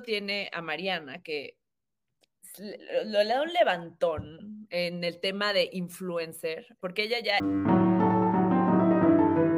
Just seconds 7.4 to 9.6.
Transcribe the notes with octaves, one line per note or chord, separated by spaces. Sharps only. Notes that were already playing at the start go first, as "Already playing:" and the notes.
Already playing: G2
A2 F#3
A2 F#3 A4
A4
A4
A2 F#3 F#4
C4
A2 F#3 D#4
E4
D#4
G2 E3 E4
A4
E3 B4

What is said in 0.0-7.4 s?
tiene a Mariana, que lo le da un levantón en el tema de influencer, porque ella ya,